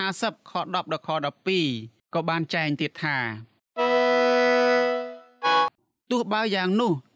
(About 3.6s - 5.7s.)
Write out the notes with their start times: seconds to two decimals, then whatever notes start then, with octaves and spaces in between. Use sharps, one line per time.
3.79 B3 E5
5.44 B4 G#5 C#6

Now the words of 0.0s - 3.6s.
50ខ10ដល់ខ 12ក៏បានចែងទៀតថា